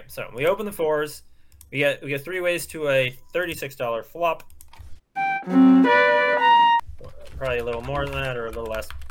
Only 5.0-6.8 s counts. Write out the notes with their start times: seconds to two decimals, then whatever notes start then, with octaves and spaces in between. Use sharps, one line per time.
5.17 G5
5.46 F#3 C4
5.87 B4 D5
6.40 A#5